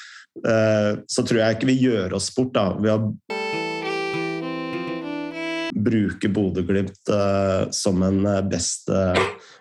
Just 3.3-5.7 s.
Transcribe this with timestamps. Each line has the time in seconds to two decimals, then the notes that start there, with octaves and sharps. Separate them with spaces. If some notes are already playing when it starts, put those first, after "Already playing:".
Already playing: G3 A3 A4
3.53 E3
3.83 G4
4.14 E3
4.43 C4
4.73 F3
4.87 E3
5.03 D4
5.33 E4